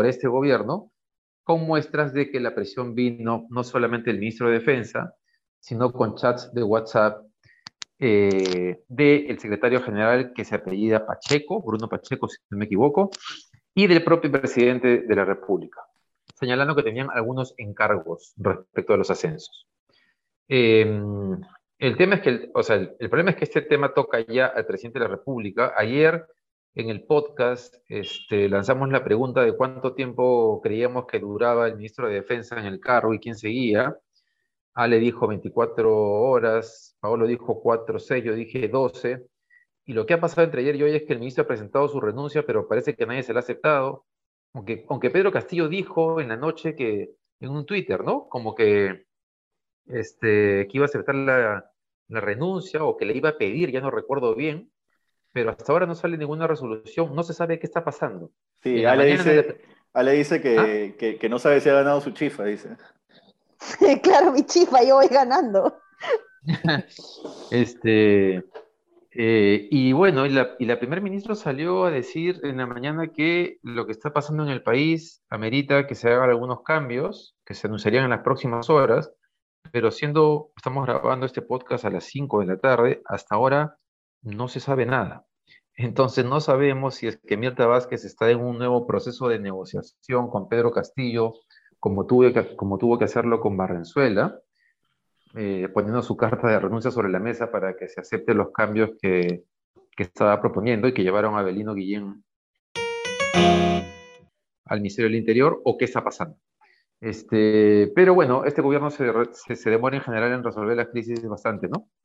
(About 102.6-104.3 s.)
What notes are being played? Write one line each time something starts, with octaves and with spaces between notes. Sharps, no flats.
A#4
B4
C#5
F2 C#3 F3 G#3 B4